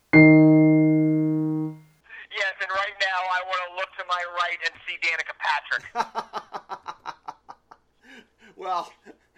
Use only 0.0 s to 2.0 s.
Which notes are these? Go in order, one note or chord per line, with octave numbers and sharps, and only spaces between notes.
D#3 C7